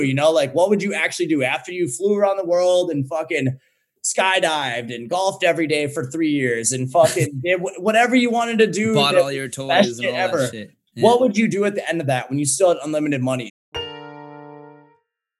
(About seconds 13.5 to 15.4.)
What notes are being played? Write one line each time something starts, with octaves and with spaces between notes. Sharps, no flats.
D3 A4 A#4 F7